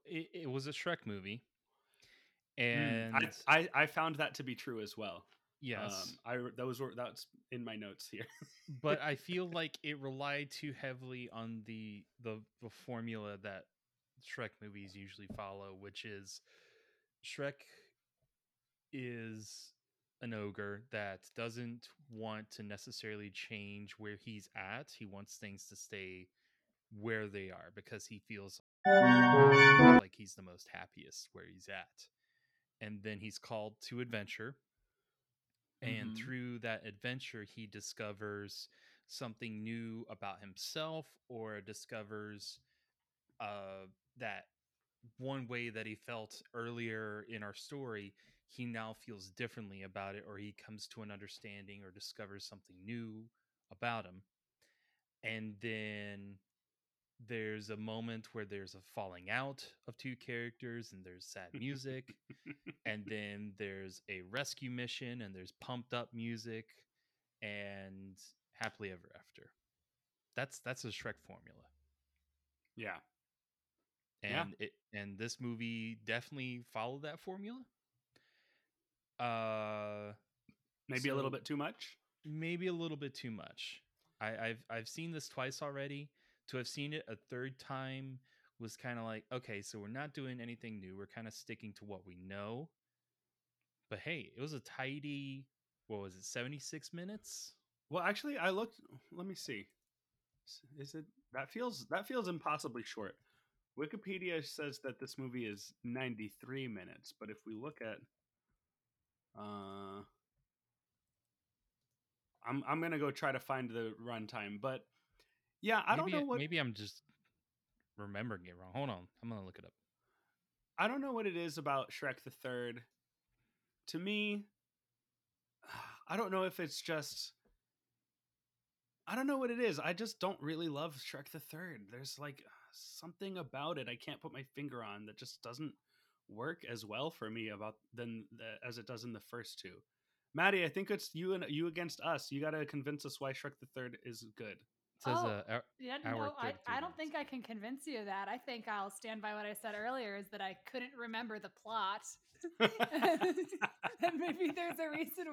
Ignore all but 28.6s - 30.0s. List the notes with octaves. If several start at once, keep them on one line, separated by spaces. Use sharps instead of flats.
G3 F#5 A6
B2 A#5 C#6 G6
C#3
A#5 C#6 F#6 A6 C#7 D7
D2 B3 E4 A6